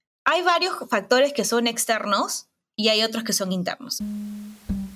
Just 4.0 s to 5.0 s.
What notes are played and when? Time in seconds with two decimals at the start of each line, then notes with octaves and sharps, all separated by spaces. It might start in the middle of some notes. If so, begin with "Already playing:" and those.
Already playing: G#3
4.69 G3